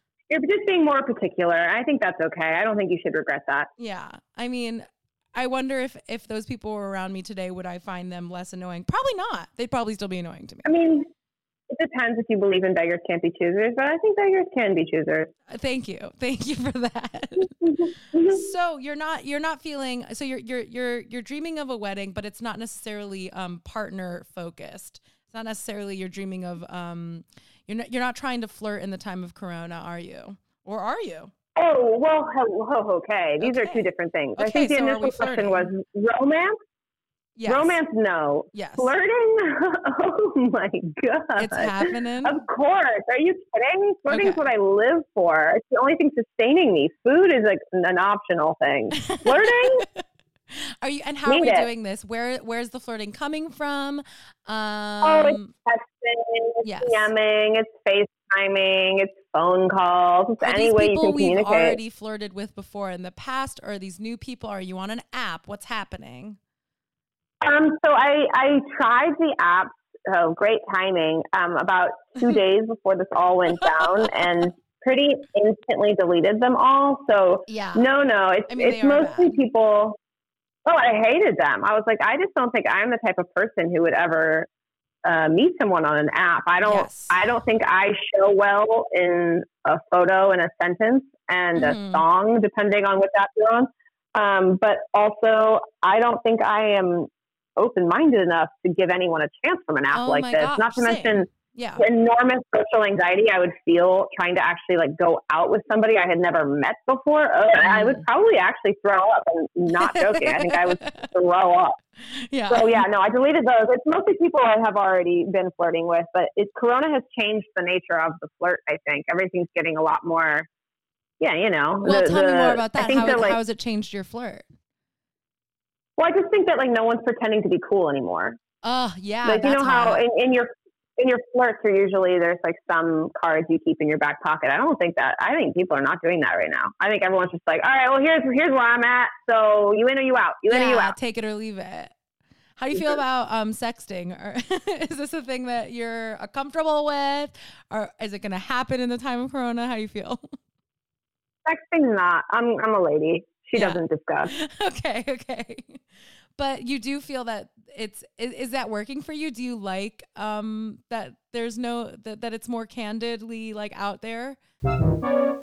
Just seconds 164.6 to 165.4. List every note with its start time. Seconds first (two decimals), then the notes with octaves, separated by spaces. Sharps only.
164.62 B1 C3 F5 E6
164.78 C2 G2 A#2 D#3 E3
165.02 B3 C#4 C#5 D5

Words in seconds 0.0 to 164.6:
You're just being more particular. I think that's okay. I don't think you should regret that. Yeah. I mean, I wonder if if those people were around me today, would I find them less annoying? Probably not. They'd probably still be annoying to me. I mean, it depends if you believe in beggars can't be choosers, but I think beggars can be choosers. Uh, Thank you. Thank you for that. so you're not you're not feeling so you're you're you're you're dreaming of a wedding, but it's not necessarily um partner focused. It's not necessarily you're dreaming of um you're not you're not trying to flirt in the time of corona, are you? Or are you? Oh, well, okay. These okay. are two different things. Okay, I think the so initial question was romance. Yes. Romance, no. Yes. Flirting? oh my god. It's happening. Of course. Are you kidding? Flirting okay. is what I live for. It's the only thing sustaining me. Food is like an optional thing. Flirting? Are you and how Need are we it. doing this? Where where's the flirting coming from? Um, oh, it's texting, it's yes. DMing, it's FaceTiming, it's phone calls, it's are any way you can we've communicate. already flirted with before in the past, or are these new people? Are you on an app? What's happening? Um, so I I tried the app. Oh, great timing! Um, about two days before this all went down, and pretty instantly deleted them all. So yeah, no, no, it's I mean, it's mostly bad. people Oh, I hated them. I was like, I just don't think I'm the type of person who would ever uh, meet someone on an app. I don't. Yes. I don't think I show well in a photo and a sentence and mm-hmm. a song, depending on what app you're on. Um, but also, I don't think I am open minded enough to give anyone a chance from an app oh like this. Gosh, Not to same. mention yeah. enormous social anxiety I would feel trying to actually like go out with somebody I had never met before. Mm. I would probably actually throw up. and not joking. I think I would throw up. Yeah. So yeah, no, I deleted those. It's mostly people I have already been flirting with, but it Corona has changed the nature of the flirt. I think everything's getting a lot more. Yeah, you know. Well, the, tell the, me more about that. How, that, like, how has it changed your flirt? Well, I just think that like no one's pretending to be cool anymore. Oh yeah, like you know how in, in your in your flirts are usually there's like some cards you keep in your back pocket. I don't think that. I think people are not doing that right now. I think everyone's just like, all right, well here's here's where I'm at. So you in or you out? You in yeah, or you out? Take it or leave it. How do you feel about um, sexting? Or is this a thing that you're comfortable with, or is it going to happen in the time of Corona? How do you feel? Sexting, not. I'm I'm a lady. She yeah. doesn't discuss. okay, okay. But you do feel that it's is, is, that working for you? Do you like um that there's no that, that it's more candidly like out there